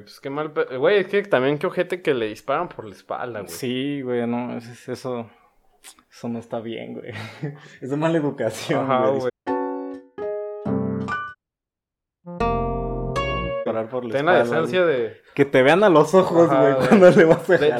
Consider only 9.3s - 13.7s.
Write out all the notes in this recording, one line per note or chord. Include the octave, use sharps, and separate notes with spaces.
C#4 F#4 B4 A5
G#4 D#5
G2 C3 A3
D6 F#6
F3
F1 C3 A#3
A#1 C#5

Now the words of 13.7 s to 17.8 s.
disparar por la Ten la espalda, decencia güey. de. Que te vean a los ojos, Ajá, güey, güey. cuando le vas a jalar.